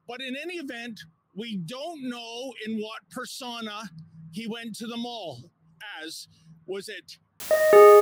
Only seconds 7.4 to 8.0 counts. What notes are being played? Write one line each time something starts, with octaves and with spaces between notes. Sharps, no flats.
D#5
G#4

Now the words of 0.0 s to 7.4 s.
But in any event, we don't know in what persona he went to the mall as. Was it